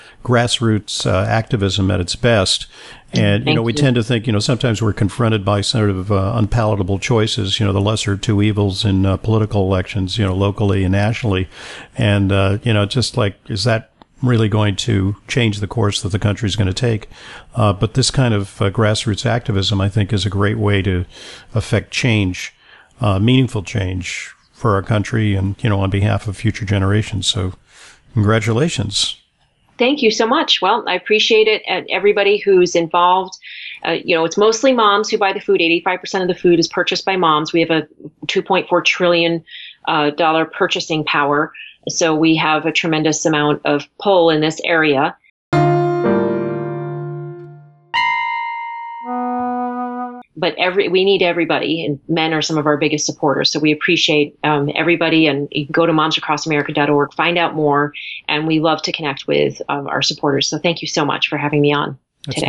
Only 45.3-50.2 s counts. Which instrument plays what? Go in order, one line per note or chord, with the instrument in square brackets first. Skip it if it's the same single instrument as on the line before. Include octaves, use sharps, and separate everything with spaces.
[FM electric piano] D3 [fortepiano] D#4 [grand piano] F4
[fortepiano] A2 G3 A#3
[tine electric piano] A#5 B5 C7
[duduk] B3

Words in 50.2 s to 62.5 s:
But every we need everybody, and men are some of our biggest supporters. So we appreciate um, everybody, and you can go to momsacrossamerica.org, find out more, and we love to connect with um, our supporters. So thank you so much for having me on That's today.